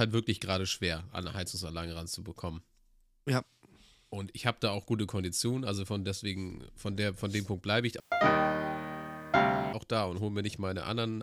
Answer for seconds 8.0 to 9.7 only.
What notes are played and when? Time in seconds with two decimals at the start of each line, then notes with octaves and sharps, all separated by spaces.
8.12 F5
8.21 D#2 D#3 G3 D#5
9.34 D2 C3 G3 F5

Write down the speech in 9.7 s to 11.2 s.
auch da und hole mir nicht meine anderen